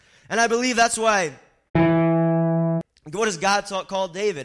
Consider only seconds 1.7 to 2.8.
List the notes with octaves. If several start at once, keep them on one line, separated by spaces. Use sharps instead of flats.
E3